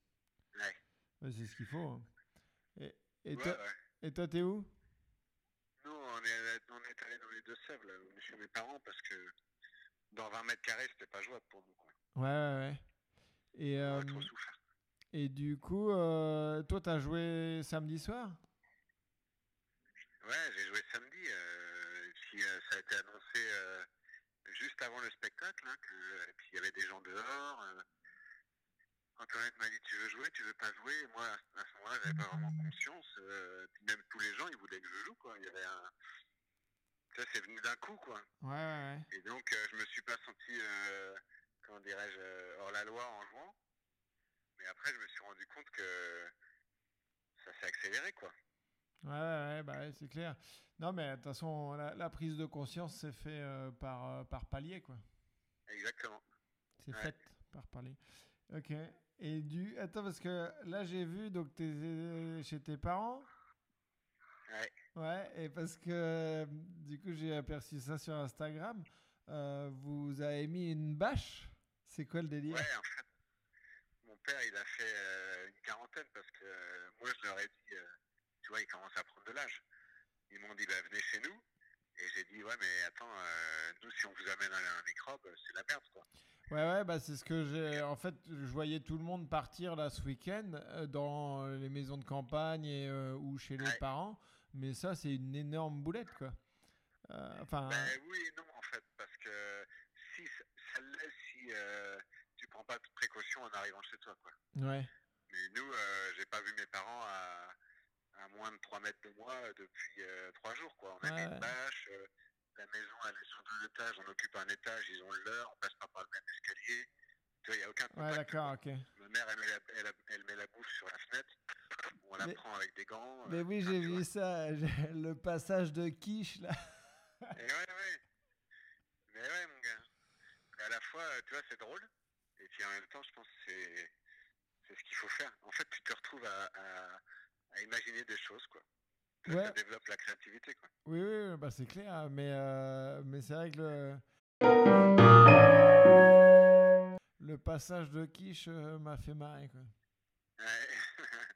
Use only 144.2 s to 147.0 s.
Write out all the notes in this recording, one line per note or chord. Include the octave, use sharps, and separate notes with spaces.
B3 A#4
G3
A#2 D#6
A1 D4 C#5 D#7
F#3